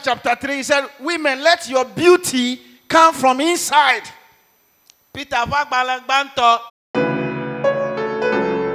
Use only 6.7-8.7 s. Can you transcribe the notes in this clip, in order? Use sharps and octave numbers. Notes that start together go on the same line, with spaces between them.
D2 C#3 E3 B4
C#5
A4
B4
C#2 C#3 F#3 A4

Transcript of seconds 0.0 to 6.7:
chapter 3, he said, Women, let your beauty come from inside. peter ƒe agbalẽ gbãtɔ